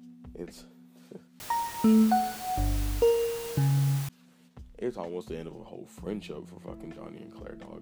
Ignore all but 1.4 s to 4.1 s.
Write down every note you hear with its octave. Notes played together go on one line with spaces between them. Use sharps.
A#5
A3
F#5
G1
A#4
C#3